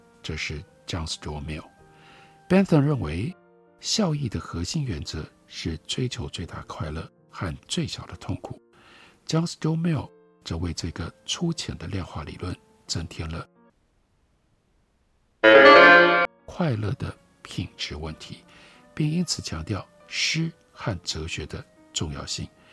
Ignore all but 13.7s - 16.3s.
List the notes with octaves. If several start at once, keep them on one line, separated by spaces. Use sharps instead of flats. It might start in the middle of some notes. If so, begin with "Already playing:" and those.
A2
C#3
D4
F3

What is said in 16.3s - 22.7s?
快乐的品质问题，并因此强调诗和哲学的重要性。